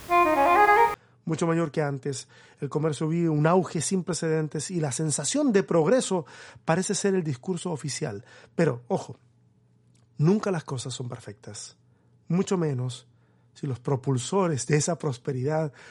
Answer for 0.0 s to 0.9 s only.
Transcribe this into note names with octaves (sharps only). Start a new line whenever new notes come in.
F4
D#4
C#4
F4
G#4
G#4
A#4